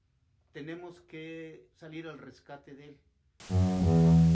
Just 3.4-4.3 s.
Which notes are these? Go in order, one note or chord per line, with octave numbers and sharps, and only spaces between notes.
F#2
E2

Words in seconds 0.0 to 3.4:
tenemos que salir al rescate de él